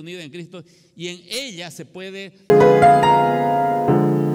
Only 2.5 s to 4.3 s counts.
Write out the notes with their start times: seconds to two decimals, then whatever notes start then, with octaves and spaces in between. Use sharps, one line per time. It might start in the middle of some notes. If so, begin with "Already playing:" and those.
Already playing: D3 F3 G#3 F4 G#4
2.60 B4
2.82 F5
3.03 A#5
3.88 D3 F3 G#3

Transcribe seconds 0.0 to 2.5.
unida en Cristo y en ella se puede